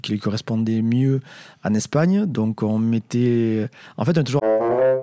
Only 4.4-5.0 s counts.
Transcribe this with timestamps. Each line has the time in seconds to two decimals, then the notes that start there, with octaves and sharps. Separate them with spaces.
4.41 A2
4.60 A#2
4.70 B2
4.77 C3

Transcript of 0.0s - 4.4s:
qui lui correspondait mieux en Espagne. Donc on mettait. En fait, on est toujours